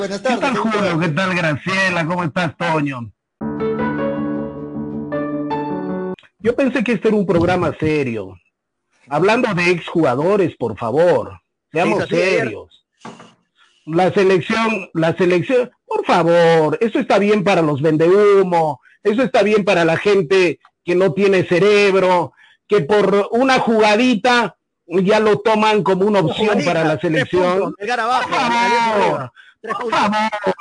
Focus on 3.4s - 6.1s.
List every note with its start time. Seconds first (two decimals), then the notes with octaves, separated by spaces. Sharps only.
3.41 D2
3.59 D2 A4
3.79 D2 B4
3.98 D2 C#5
4.17 D2
4.36 D2
4.55 D3
4.74 D2
4.93 D2
5.12 D3 D5
5.32 D3
5.50 D3 A5
5.70 F#3
5.89 F#3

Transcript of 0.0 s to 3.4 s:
Buenas tardes. ¿Qué tal, Julio? ¿Qué tal, Graciela? ¿Cómo estás, Toño?